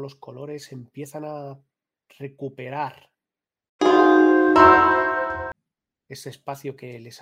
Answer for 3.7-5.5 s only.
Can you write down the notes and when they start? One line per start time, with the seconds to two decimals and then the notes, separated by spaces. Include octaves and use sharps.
3.81 D#4 F4 F#4 G#4 C5
4.56 E4 F#4 A#5 C6 E6